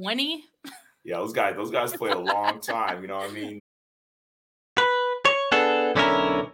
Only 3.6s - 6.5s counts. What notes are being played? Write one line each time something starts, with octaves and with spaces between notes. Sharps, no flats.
B4
C#5
B3 D4 G#4 A4
B1 D3 C#4 D4 E4 A#4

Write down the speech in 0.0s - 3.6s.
20? Yeah, those guys, those guys play a long time. You know what I mean?